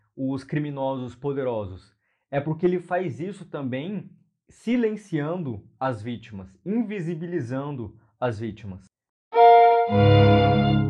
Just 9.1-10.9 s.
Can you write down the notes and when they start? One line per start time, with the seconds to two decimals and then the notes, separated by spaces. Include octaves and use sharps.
9.33 A#4 F5
9.89 C#2 G#2 B4 F5